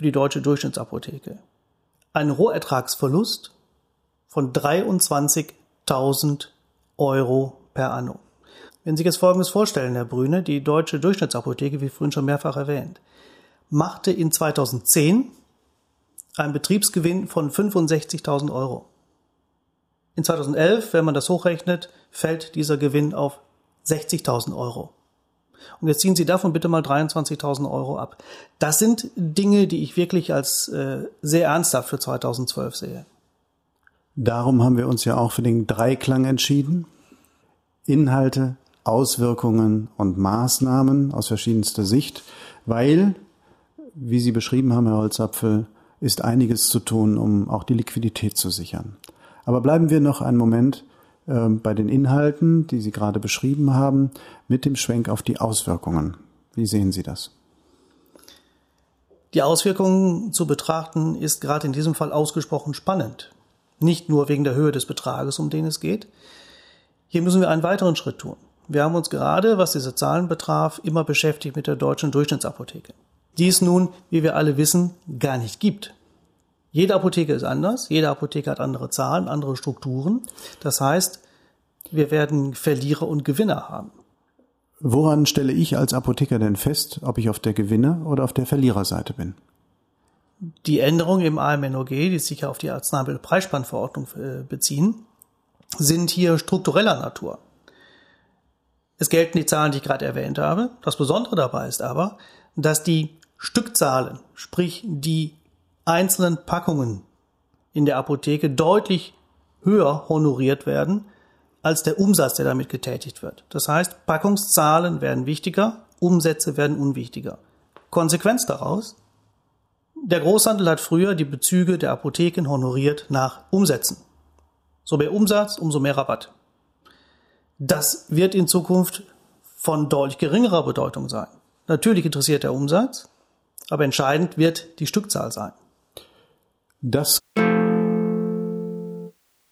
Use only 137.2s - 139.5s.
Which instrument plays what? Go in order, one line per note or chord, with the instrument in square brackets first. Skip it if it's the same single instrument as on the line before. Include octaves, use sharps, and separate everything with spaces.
[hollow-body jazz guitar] F3 A3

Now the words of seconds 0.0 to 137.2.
die deutsche Durchschnittsapotheke einen Rohertragsverlust von 23.000 Euro per anno. Wenn Sie sich jetzt Folgendes vorstellen, Herr Brüne, die deutsche Durchschnittsapotheke, wie vorhin schon mehrfach erwähnt, machte in 2010 einen Betriebsgewinn von 65.000 Euro. In 2011, wenn man das hochrechnet, fällt dieser Gewinn auf 60.000 Euro. Und jetzt ziehen Sie davon bitte mal 23.000 Euro ab. Das sind Dinge, die ich wirklich als äh, sehr ernsthaft für 2012 sehe. Darum haben wir uns ja auch für den Dreiklang entschieden. Inhalte, Auswirkungen und Maßnahmen aus verschiedenster Sicht, weil, wie Sie beschrieben haben, Herr Holzapfel, ist einiges zu tun, um auch die Liquidität zu sichern. Aber bleiben wir noch einen Moment äh, bei den Inhalten, die Sie gerade beschrieben haben, mit dem Schwenk auf die Auswirkungen. Wie sehen Sie das? Die Auswirkungen zu betrachten ist gerade in diesem Fall ausgesprochen spannend. Nicht nur wegen der Höhe des Betrages, um den es geht. Hier müssen wir einen weiteren Schritt tun. Wir haben uns gerade, was diese Zahlen betraf, immer beschäftigt mit der deutschen Durchschnittsapotheke die es nun, wie wir alle wissen, gar nicht gibt. Jede Apotheke ist anders, jede Apotheke hat andere Zahlen, andere Strukturen. Das heißt, wir werden Verlierer und Gewinner haben. Woran stelle ich als Apotheker denn fest, ob ich auf der Gewinner- oder auf der Verliererseite bin? Die Änderungen im AMNOG, die sich ja auf die Arzneimittelpreisspannverordnung äh, beziehen, sind hier struktureller Natur. Es gelten die Zahlen, die ich gerade erwähnt habe. Das Besondere dabei ist aber, dass die Stückzahlen, sprich die einzelnen Packungen in der Apotheke deutlich höher honoriert werden als der Umsatz, der damit getätigt wird. Das heißt, Packungszahlen werden wichtiger, Umsätze werden unwichtiger. Konsequenz daraus, der Großhandel hat früher die Bezüge der Apotheken honoriert nach Umsätzen. So mehr Umsatz, umso mehr Rabatt. Das wird in Zukunft von deutlich geringerer Bedeutung sein. Natürlich interessiert der Umsatz, aber entscheidend wird die Stückzahl sein. Das